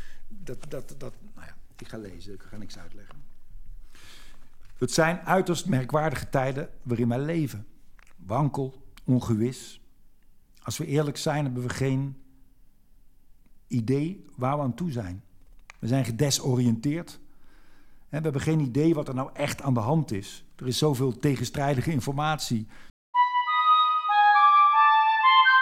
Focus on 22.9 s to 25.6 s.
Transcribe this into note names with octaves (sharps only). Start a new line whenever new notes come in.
B5
D#6
G#5
D6
A5
C6
G6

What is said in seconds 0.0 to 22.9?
dat, dat, dat nou ja, ik ga lezen, ik ga niks uitleggen. Het zijn uiterst merkwaardige tijden waarin wij leven. Wankel, ongewis. Als we eerlijk zijn, hebben we geen idee waar we aan toe zijn. We zijn gedesoriënteerd. We hebben geen idee wat er nou echt aan de hand is. Er is zoveel tegenstrijdige informatie